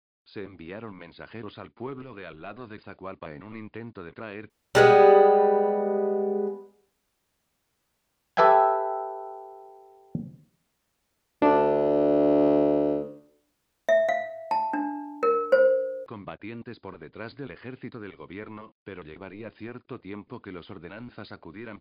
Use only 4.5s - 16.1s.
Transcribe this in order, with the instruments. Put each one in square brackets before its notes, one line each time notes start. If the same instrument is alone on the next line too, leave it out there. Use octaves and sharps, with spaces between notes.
[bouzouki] G3 G#3 B3
[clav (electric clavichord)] G4 A4 B4 E5 G5 G#5
[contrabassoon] D2 [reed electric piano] D4
[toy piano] E5
F5
A5
D4
A#4
C5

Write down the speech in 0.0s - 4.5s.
Se enviaron mensajeros al pueblo de al lado de Zacualpa en un intento de traer